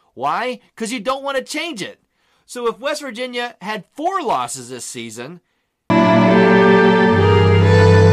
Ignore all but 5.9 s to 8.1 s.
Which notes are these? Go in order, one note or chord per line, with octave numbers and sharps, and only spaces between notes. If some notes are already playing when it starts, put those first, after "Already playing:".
Already playing: A#2 F#3 D4 E4
G4 A4
G2 E3 G#4 A#4
A4 B4